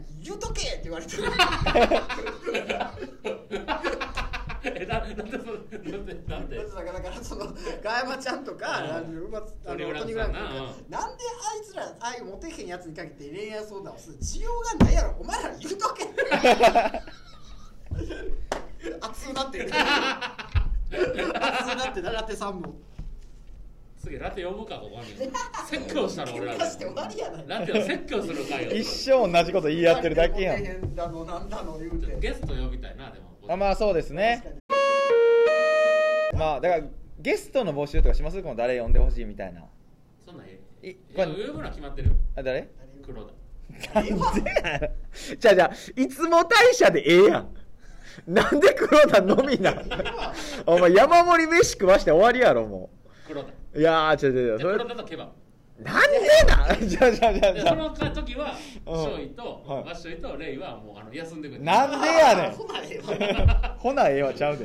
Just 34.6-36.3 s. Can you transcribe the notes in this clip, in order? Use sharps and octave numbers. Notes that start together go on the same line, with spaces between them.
C#5
A#4
D#5